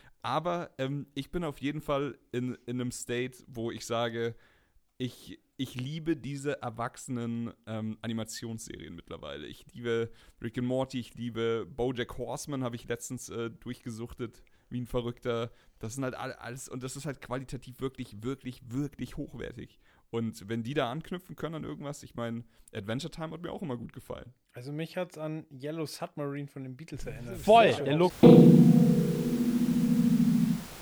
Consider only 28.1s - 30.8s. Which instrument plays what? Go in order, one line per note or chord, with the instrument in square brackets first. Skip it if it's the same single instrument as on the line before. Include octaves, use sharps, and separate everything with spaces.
[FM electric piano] D3 E3 F3 G#3 A#3 B3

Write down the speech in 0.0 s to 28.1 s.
Aber ähm, ich bin auf jeden Fall in, in einem State, wo ich sage, ich, ich liebe diese erwachsenen ähm, Animationsserien mittlerweile. Ich liebe Rick and Morty, ich liebe Bojack Horseman, habe ich letztens äh, durchgesuchtet wie ein Verrückter. Das sind halt all- alles, und das ist halt qualitativ wirklich, wirklich, wirklich hochwertig. Und wenn die da anknüpfen können an irgendwas, ich meine, Adventure Time hat mir auch immer gut gefallen. Also mich hat es an Yellow Submarine von den Beatles erinnert. Voll, der Look.